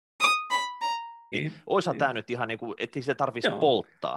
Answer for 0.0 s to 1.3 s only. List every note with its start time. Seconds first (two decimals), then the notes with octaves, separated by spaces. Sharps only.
0.21 D#6
0.51 B5
0.81 A#5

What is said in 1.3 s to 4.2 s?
Joo, niin, niin, Oisa niin. tämä nyt ihan niin kuin, ettei se tarvitsisi polttaa.